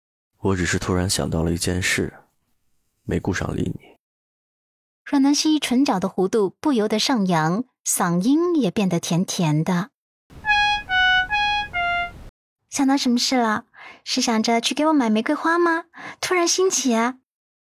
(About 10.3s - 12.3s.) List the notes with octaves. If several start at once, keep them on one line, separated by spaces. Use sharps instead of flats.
G#5
F#5
G#5
F5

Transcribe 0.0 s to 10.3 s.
：“我只是突然想到了一件事，没顾上理你。”阮南希唇角的弧度不由得上扬，嗓音也变得甜甜的。